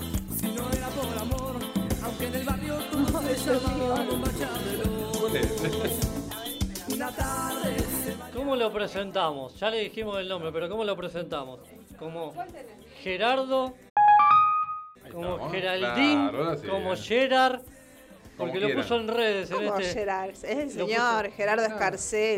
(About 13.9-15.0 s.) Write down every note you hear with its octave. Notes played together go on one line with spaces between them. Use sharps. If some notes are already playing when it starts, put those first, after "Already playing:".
G#5
G#5
D6
D#6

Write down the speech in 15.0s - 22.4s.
como. Geraldín, Claro, ahora sí, como. Gerard, Como porque lo puso en redes. En ¿Cómo este, Gerard? Es el Lo señor puso- Gerardo Escarcelo.